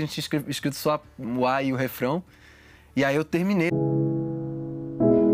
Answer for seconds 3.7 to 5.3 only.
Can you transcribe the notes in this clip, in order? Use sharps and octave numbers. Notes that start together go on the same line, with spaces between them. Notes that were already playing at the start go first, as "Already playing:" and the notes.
Already playing: C#3 E3 G#3
B2 G#3 E4